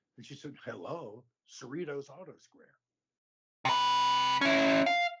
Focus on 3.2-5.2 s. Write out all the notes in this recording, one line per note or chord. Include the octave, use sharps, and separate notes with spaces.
C3 B4
C#4 E4
F5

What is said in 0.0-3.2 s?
And she said, hello, Cerritos Auto Square,